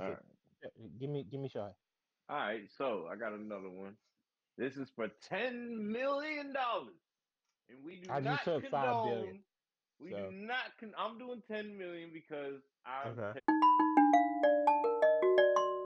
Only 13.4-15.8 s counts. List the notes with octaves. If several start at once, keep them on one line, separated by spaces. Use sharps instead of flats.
D#4
B5
D#4
D4
F5
D5
A5
A#4
D#5
F#4
D5
C6